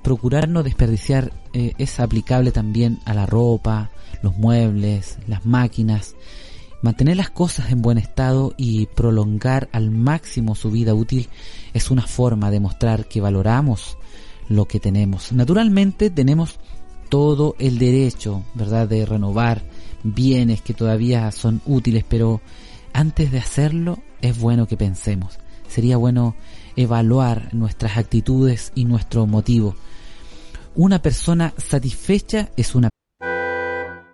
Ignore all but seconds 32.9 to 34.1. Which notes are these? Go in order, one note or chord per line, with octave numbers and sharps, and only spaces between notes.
F2 B4 G5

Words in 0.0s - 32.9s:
procurar no desperdiciar eh, es aplicable también a la ropa, los muebles, las máquinas. Mantener las cosas en buen estado y prolongar al máximo su vida útil es una forma de mostrar que valoramos lo que tenemos. Naturalmente tenemos todo el derecho, ¿verdad?, de renovar bienes que todavía son útiles, pero antes de hacerlo es bueno que pensemos. Sería bueno evaluar nuestras actitudes y nuestro motivo. Una persona satisfecha es una